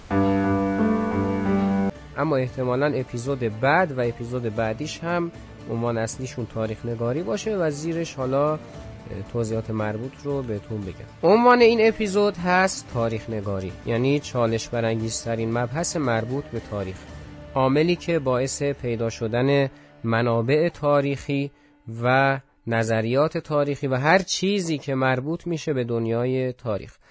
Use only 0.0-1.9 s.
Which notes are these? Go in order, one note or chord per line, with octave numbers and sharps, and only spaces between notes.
G2
G2
A3
G2
G3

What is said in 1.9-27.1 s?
اما احتمالا اپیزود بعد و اپیزود بعدیش هم عنوان اصلیشون تاریخ نگاری باشه و زیرش حالا توضیحات مربوط رو بهتون بگم. عنوان این اپیزود هست تاریخ نگاری یعنی چالش برانگیزترین مبحث مربوط به تاریخ. عاملی که باعث پیدا شدن منابع تاریخی و نظریات تاریخی و هر چیزی که مربوط میشه به دنیای تاریخ.